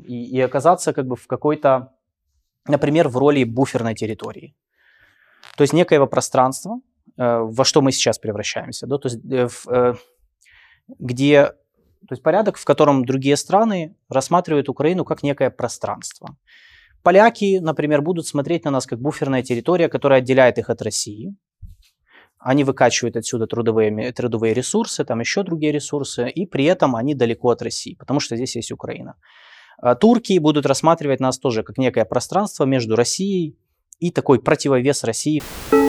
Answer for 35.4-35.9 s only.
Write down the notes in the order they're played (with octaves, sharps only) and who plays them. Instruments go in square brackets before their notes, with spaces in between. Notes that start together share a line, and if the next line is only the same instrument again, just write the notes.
[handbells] C#4 A4